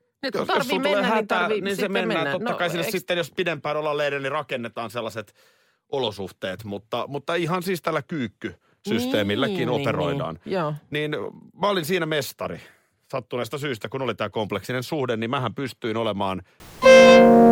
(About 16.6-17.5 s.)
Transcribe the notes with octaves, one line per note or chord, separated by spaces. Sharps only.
D#3 F#3 A#3 C5